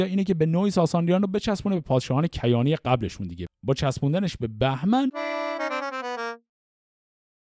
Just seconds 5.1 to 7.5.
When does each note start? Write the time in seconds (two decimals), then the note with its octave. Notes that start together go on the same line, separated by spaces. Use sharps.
5.14 D4 E4
5.58 C#4 D#4
5.69 C4 D4
5.81 C#4
5.91 C4
6.02 B3
6.17 A#3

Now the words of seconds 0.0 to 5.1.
ها اینه که به نوعی ساسانیان رو بچسبونه به پادشاهان کیانی قبلشون دیگه. با چسبوندنش به بهمن